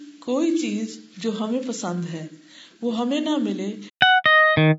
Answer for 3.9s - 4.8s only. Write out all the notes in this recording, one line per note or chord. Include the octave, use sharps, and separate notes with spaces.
F#5
D#5
D#3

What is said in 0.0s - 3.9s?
کوئی چیز جو ہمیں پسند ہے، وہ ہمیں نہ ملے،